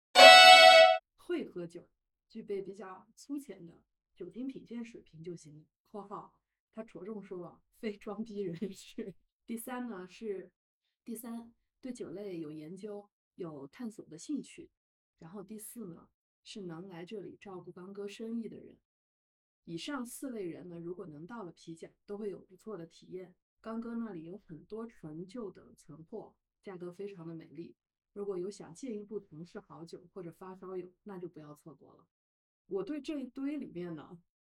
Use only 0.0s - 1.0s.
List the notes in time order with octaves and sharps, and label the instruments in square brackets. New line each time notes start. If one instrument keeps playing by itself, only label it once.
[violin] E5 F#5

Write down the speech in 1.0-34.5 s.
会喝酒，具备比较粗浅的酒精品鉴水平就行。（括号他着重说非装逼人 士）第三呢是第三。对酒类有研究、有探索的兴趣，然后第四呢是能来这里照顾刚哥生意的人。以上四类人呢，如果能到了皮甲，都会有不错的体验。刚哥那里有很多陈旧的存货，价格非常的美丽。如果有想进一步尝试好酒或者发烧友，那就不要错过了。我对这一堆里面呢，